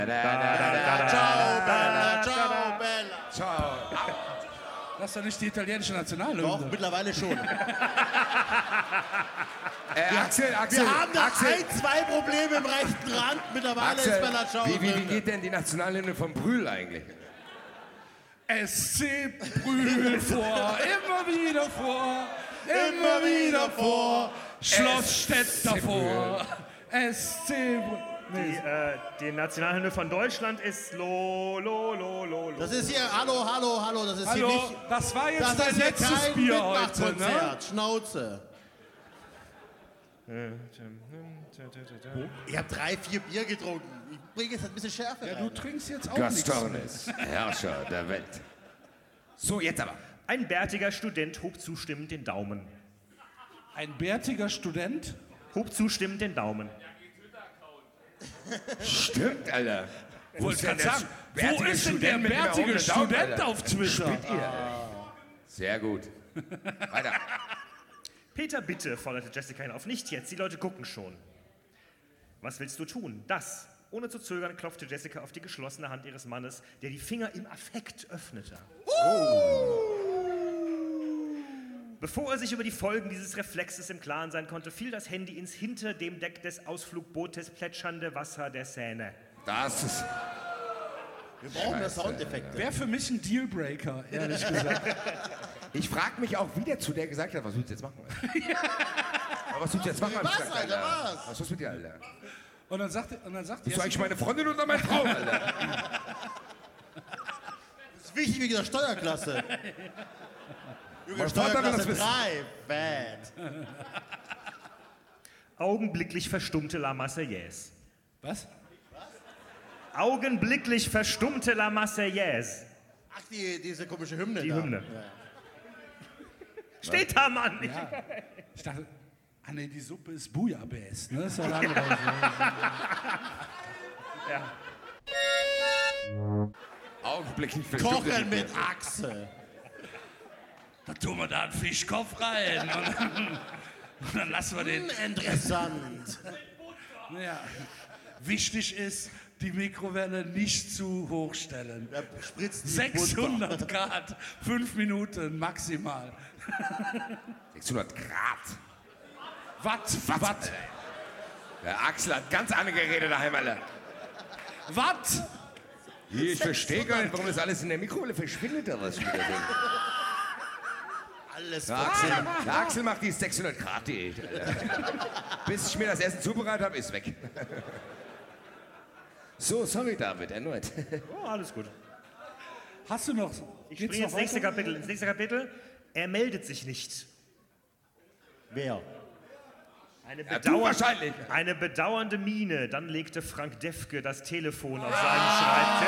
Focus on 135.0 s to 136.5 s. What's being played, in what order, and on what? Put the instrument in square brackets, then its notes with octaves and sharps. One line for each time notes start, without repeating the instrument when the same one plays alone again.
[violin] C#5 [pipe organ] F5 A#6
[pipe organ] A5 F6
G#2